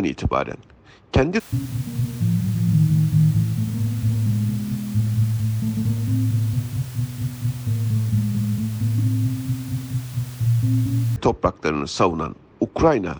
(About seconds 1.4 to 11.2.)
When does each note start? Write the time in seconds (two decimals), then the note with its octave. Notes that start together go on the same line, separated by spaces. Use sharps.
1.52 B2 C#4
1.70 B3
1.75 B2
1.87 A#3
1.98 B2
2.04 A#3
2.20 A2 F3
2.38 F#3
2.44 A2
2.55 F3
2.67 A2 D#3
2.88 A2 D#3
3.12 A2 D#3
3.35 A2 E3
3.57 A2 A3
3.67 A3
3.74 A#3
3.79 A2
3.92 B3
4.02 A2
4.09 A#3
4.26 B2 G#3
4.49 B2
4.71 B2
4.94 A2
5.17 A2
5.40 A2
5.62 A2 A3
5.77 A3
5.85 A2 A#3
6.07 A2 C4
6.30 B2 B3
6.53 B2
6.76 B2
6.98 B2
7.21 B2
7.44 B2
7.66 A2 A#3
7.90 A2 A3
8.12 A2 G#3
8.35 A2 G#3
8.58 A2 A3
8.80 A2 B3
8.98 C#4
9.03 B2 C4
9.25 B2
9.48 B2
9.71 B2
9.94 B2
10.17 B2
10.40 A#2
10.63 A#2 C4
10.85 A#2 C#4